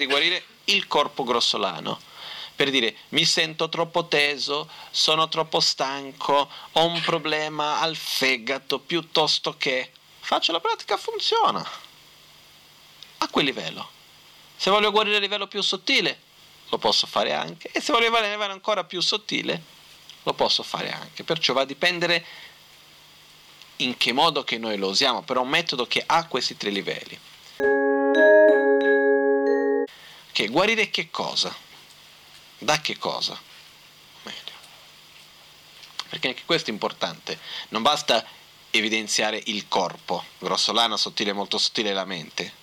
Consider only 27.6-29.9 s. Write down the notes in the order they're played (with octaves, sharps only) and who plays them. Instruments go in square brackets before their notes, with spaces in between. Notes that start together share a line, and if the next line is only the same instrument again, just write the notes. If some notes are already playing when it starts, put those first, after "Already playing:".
Already playing: [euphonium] C#4 [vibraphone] G#4
[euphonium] D#4 [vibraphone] G#4
[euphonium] C#4 [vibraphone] G#4
[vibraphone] G#4
A#4